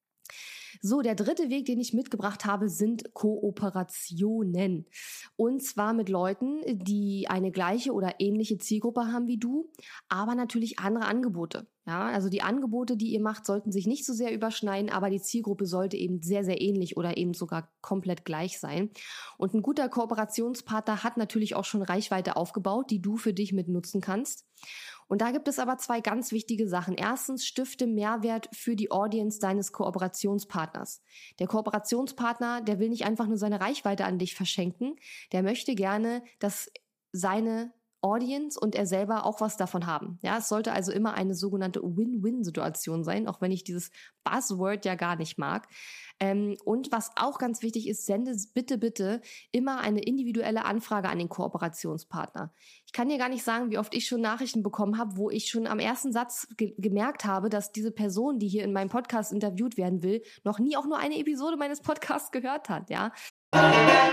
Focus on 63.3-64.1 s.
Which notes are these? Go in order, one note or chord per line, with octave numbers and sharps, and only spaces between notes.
D#2 D#4 F4
A3 D#4
C4 E4 F4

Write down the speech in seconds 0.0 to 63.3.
So, der dritte Weg, den ich mitgebracht habe, sind Kooperationen. Und zwar mit Leuten, die eine gleiche oder ähnliche Zielgruppe haben wie du, aber natürlich andere Angebote. Ja, also die Angebote, die ihr macht, sollten sich nicht so sehr überschneiden, aber die Zielgruppe sollte eben sehr, sehr ähnlich oder eben sogar komplett gleich sein. Und ein guter Kooperationspartner hat natürlich auch schon Reichweite aufgebaut, die du für dich mit nutzen kannst. Und da gibt es aber zwei ganz wichtige Sachen. Erstens, stifte Mehrwert für die Audience deines Kooperationspartners. Der Kooperationspartner, der will nicht einfach nur seine Reichweite an dich verschenken, der möchte gerne, dass seine Audience und er selber auch was davon haben. Ja, es sollte also immer eine sogenannte Win-Win-Situation sein, auch wenn ich dieses Buzzword ja gar nicht mag. Ähm, und was auch ganz wichtig ist, sende bitte, bitte immer eine individuelle Anfrage an den Kooperationspartner. Ich kann dir gar nicht sagen, wie oft ich schon Nachrichten bekommen habe, wo ich schon am ersten Satz ge gemerkt habe, dass diese Person, die hier in meinem Podcast interviewt werden will, noch nie auch nur eine Episode meines Podcasts gehört hat, ja.